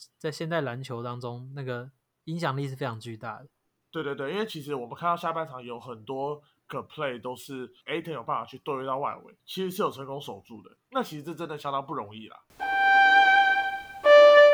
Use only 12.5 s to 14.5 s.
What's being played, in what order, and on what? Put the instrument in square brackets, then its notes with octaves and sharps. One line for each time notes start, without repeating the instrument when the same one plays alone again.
[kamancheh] G5
D5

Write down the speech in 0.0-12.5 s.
在现代篮球当中，那个影响力是非常巨大的。对对对，因为其实我们看到下半场有很多个 play 都是 A ten 有办法去对位到外围，其实是有成功守住的。那其实这真的相当不容易啦。